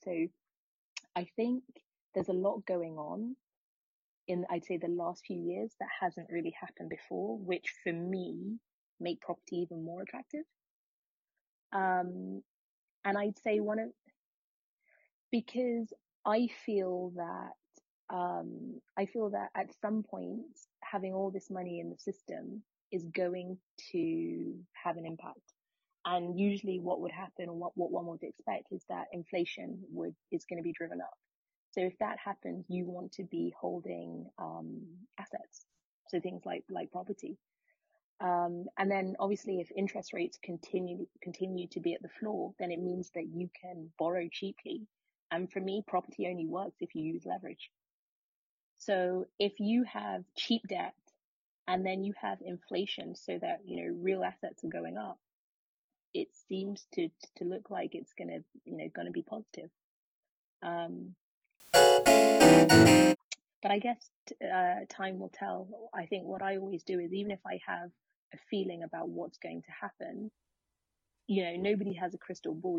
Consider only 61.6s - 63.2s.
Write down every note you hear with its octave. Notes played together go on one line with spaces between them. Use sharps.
F#4 G#4 A4 B4 C#5 F5
G#3 A3 C#4 F4 A4
E3 G3 B3 C#4 D#4 G4
A#1 F#2 A2 E3 F#5 A#5
F3 G3 C4 D#4